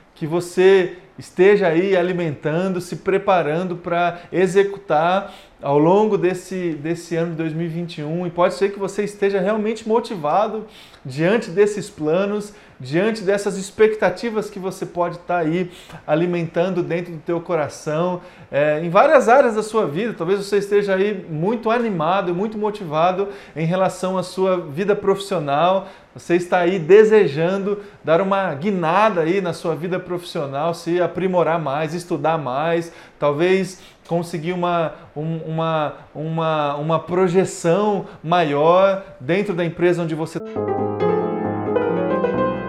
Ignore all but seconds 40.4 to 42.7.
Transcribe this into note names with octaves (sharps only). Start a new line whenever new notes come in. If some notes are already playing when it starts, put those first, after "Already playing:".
Already playing: A3
G#2 G#4
G4
G#2 G#4
F3 G#4
A4
A3 G#4
G#2
G#2 G#4
B4
A#4
F3
C#5
G3 C5
B4
B1 C5